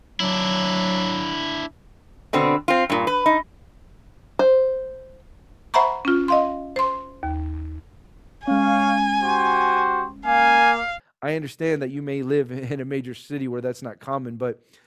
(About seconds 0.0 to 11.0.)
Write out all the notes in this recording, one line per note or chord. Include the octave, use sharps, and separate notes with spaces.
F#3 D4 E4
B2 D3 C4
C4 F4
G2 A#2
B4
D#4
C5
C5 E5 F#5 A#5 B5 C#6
C#4 F4
D#5 F5 C6
C5 C6
D#2
G#3 C#4 C#5 F5 G#5
F#4 G4 C5
A#3 F5 G#5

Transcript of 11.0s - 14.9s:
I understand that you may live in a major city where that's not common, but